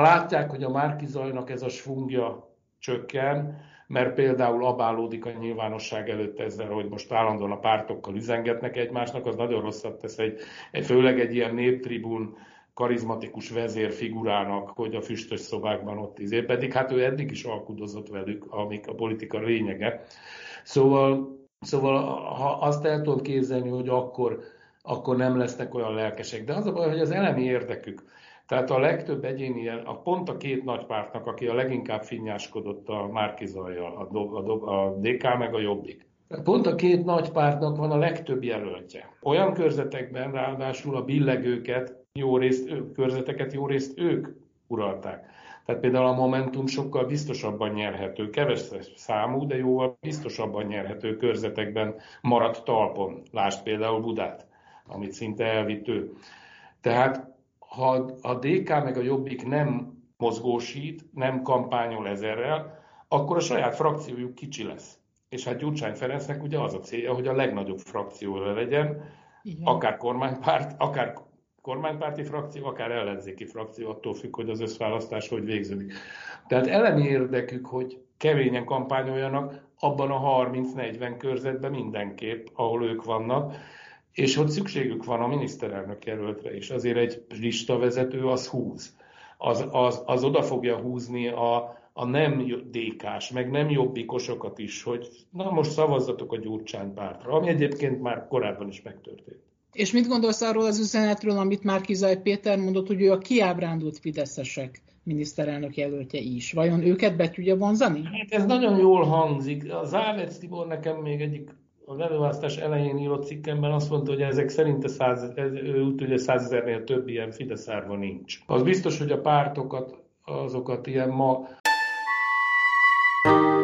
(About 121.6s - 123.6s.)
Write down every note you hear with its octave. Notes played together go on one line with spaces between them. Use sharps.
A5
B5 C#6
D#3 D#4 G4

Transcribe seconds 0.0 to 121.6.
látják, hogy a Márkizajnak ez a svungja csökken, mert például abálódik a nyilvánosság előtt ezzel, hogy most állandóan a pártokkal üzengetnek egymásnak, az nagyon rosszat tesz egy, egy főleg egy ilyen néptribun karizmatikus vezérfigurának, hogy a füstös szobákban ott izé, pedig hát ő eddig is alkudozott velük, amik a politika lényege. Szóval, szóval ha azt el tudom képzelni, hogy akkor, akkor nem lesznek olyan lelkesek. De az a baj, hogy az elemi érdekük, tehát a legtöbb egyéni, a pont a két nagy pártnak, aki a leginkább finnyáskodott a Márkizajjal, a, a, a DK meg a Jobbik. Pont a két nagy pártnak van a legtöbb jelöltje. Olyan körzetekben ráadásul a billegőket, jó részt, körzeteket jó részt ők uralták. Tehát például a Momentum sokkal biztosabban nyerhető, kevesebb számú, de jóval biztosabban nyerhető körzetekben maradt talpon. Lásd például Budát, amit szinte elvitt ő. Tehát ha a DK meg a Jobbik nem mozgósít, nem kampányol ezerrel, akkor a saját frakciójuk kicsi lesz. És hát Gyurcsány Ferencnek ugye az a célja, hogy a legnagyobb frakcióra legyen, Igen. akár kormánypárt, akár kormánypárti frakció, akár ellenzéki frakció, attól függ, hogy az összválasztás hogy végződik. Tehát elemi érdekük, hogy keményen kampányoljanak abban a 30-40 körzetben mindenképp, ahol ők vannak, és ott szükségük van a miniszterelnök jelöltre is. Azért egy listavezető az húz. Az, az, az oda fogja húzni a, a nem DK-s, meg nem jobbikosokat is, hogy na most szavazzatok a Gyurcsány pártra, ami egyébként már korábban is megtörtént. És mit gondolsz arról az üzenetről, amit már Kizaj Péter mondott, hogy ő a kiábrándult fideszesek miniszterelnök jelöltje is. Vajon őket be tudja vonzani? Hát ez nagyon jól hangzik. A Závec Tibor nekem még egyik az előválasztás elején írott cikkemben azt mondta, hogy ezek szerint száz, ez, úgy tudja, százezernél több ilyen Fidesz árva nincs. Az biztos, hogy a pártokat, azokat ilyen ma